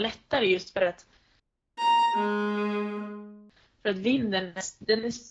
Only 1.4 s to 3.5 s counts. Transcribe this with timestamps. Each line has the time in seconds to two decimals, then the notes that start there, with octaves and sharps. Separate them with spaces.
1.79 A#5
2.15 G#3